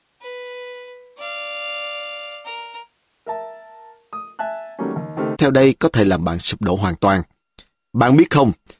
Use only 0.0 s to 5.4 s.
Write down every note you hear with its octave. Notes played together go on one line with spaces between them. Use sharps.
B4
D5 F5
A#4
A#4 E5 A5
D#6
E5 G#5 A5 F#6
D#3 F#3 G3 A3 A#3 C#4
D#2
C#2 D#3 A3 C4 G4 F6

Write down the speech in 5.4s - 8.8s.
theo đây có thể làm bạn sụp đổ hoàn toàn. Bạn biết không,